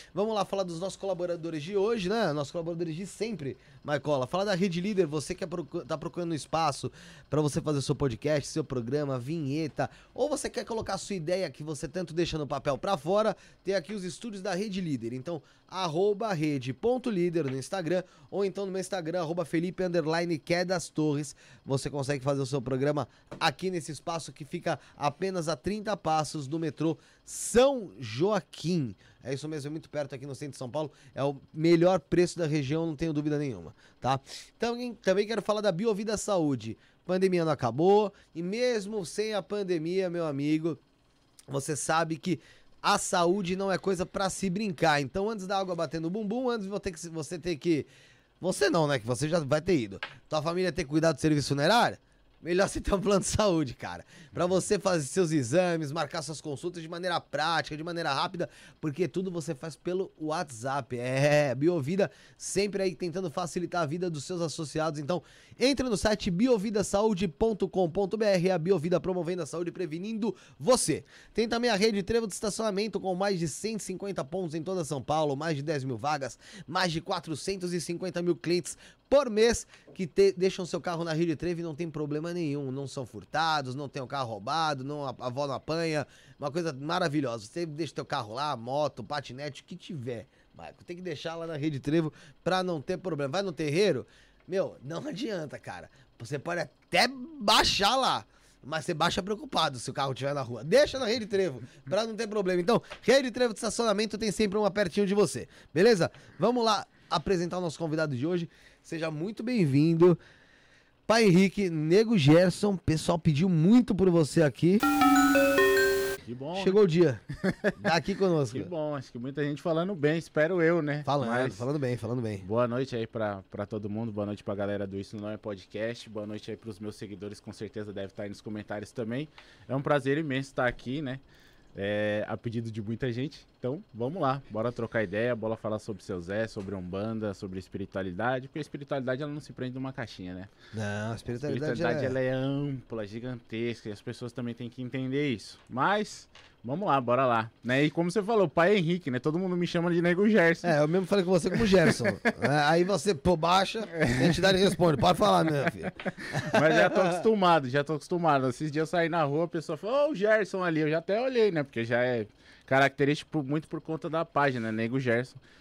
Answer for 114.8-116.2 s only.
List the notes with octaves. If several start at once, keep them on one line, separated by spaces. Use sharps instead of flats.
D4
C#4
F#6
C#5
G4
G6